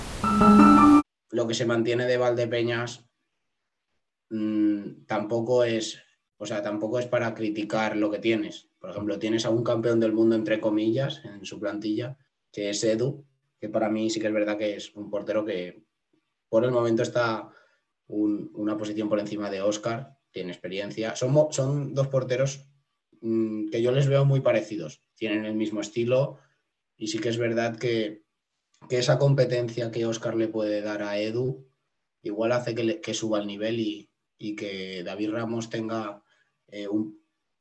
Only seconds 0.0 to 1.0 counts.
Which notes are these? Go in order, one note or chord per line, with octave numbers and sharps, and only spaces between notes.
G#3 E6
G#3 E6
D4 E6
D4 D6